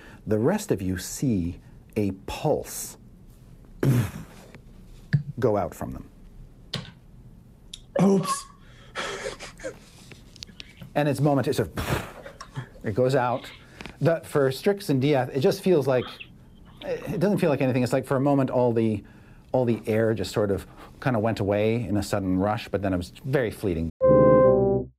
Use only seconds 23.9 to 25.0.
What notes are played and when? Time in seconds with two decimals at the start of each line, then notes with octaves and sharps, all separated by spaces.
24.03 D2 C3 D#3 G#3 C4 C5
24.42 C2 B2 G3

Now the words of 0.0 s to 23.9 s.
the rest of you see a pulse go out from them. Oops. and it's momentary. Sort of, it goes out. The, for Strix and Diath, it just feels like it doesn't feel like anything. It's like for a moment, all the all the air just sort of kind of went away in a sudden rush, but then it was very fleeting.